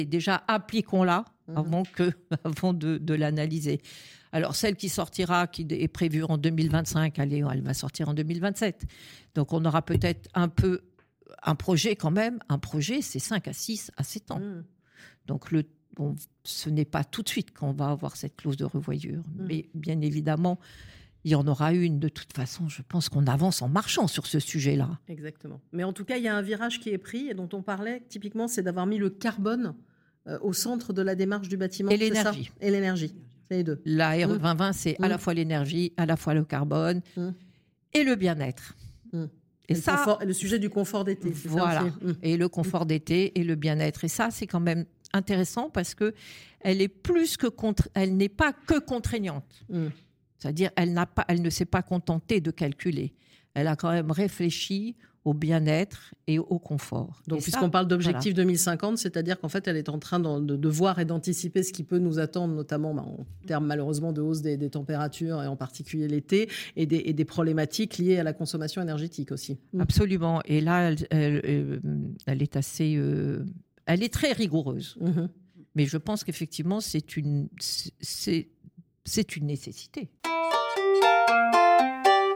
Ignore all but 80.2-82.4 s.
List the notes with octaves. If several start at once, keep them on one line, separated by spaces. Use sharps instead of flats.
E4
A#4 D5
G4
A#4 F5 A5
A#3
F4 A4
C4
G4 D5